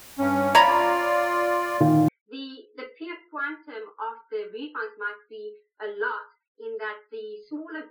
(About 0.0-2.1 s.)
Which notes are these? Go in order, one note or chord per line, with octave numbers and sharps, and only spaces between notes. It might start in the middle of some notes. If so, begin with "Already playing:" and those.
G2 C#4
F4 C#5 D5 A#5 B5
A#2 D#3 F4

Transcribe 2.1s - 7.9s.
the the pure quantum of the refunds might be a lot in that the smaller